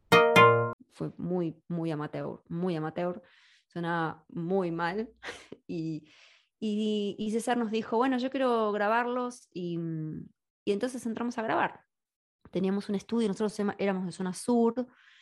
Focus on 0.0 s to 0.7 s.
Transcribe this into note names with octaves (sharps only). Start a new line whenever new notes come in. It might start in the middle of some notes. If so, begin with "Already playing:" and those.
A#3 D#5
A#2 F4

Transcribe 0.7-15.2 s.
fue muy, muy amateur, muy amateur, sonaba muy mal, y, y, César nos dijo, bueno, yo quiero grabarlos, y, y, entonces entramos a grabar. Teníamos un estudio, nosotros éramos de zona sur,